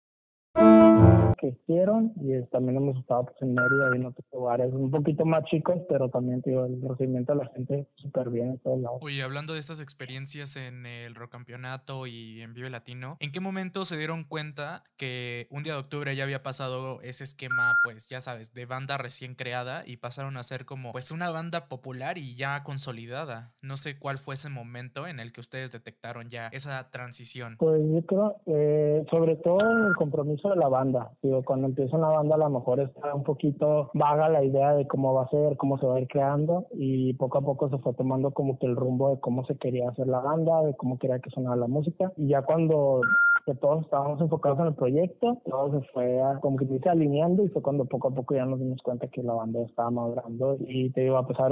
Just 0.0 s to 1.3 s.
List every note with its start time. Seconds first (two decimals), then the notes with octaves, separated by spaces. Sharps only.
0.57 A3 E4
0.95 F2 A2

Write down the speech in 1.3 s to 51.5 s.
que hicieron. Y también hemos estado pues, en Mérida y en otros lugares un poquito más chicos, pero también digo, el recibimiento de la gente súper bien en todos lados. Oye, hablando de estas experiencias en el Rock Campeonato y en Vive Latino, ¿en qué momento se dieron cuenta que un día de octubre ya había pasado ese esquema pues ya sabes, de banda recién creada y pasaron a ser como pues una banda popular y ya consolidada. No sé cuál fue ese momento en el que ustedes detectaron ya esa transición. Pues yo creo, eh, sobre todo el compromiso de la banda. Digo, cuando empieza una banda a lo mejor está un poquito vaga la idea de cómo va a ser, cómo se va a ir creando y poco a poco se fue tomando como que el rumbo de cómo se quería hacer la banda, de cómo quería que sonara la música y ya cuando que todos estábamos enfocados en el proyecto, todo se fue como que se alineando y fue cuando poco a poco ya nos dimos cuenta que la banda estaba madurando. Y te digo, a pesar